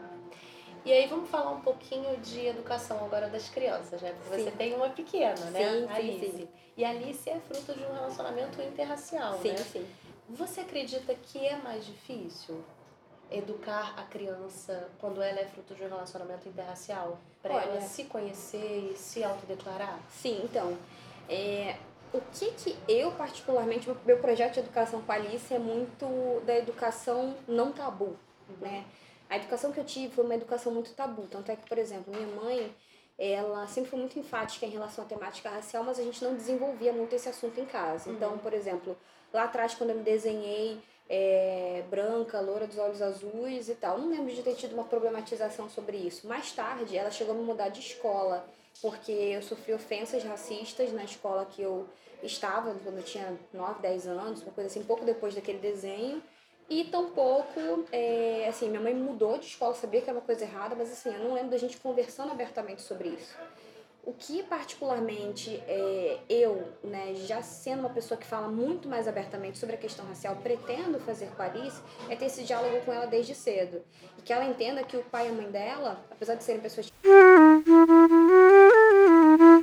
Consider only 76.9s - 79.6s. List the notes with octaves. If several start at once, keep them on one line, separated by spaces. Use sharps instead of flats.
G4
F#4
D#4
E4
E4
E4
F#4
G4
B4
A4
G4
E4
D#4
E4